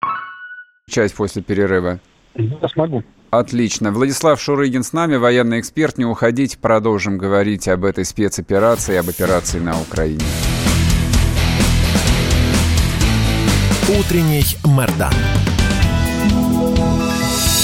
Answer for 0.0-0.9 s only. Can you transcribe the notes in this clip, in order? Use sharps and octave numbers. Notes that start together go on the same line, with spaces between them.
C#6
E6
F#6